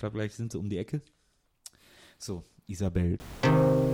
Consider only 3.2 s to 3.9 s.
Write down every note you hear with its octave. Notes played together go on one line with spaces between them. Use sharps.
C3 D#3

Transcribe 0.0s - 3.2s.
glaube, gleich sind sie um die Ecke. So, Isabel,